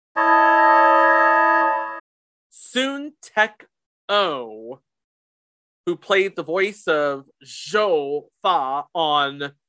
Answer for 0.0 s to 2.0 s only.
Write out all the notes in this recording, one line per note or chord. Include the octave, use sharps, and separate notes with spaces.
E4 C#5 D#5 A5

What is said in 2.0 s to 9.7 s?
Soon Tech O, who played the voice of Zhou Fa on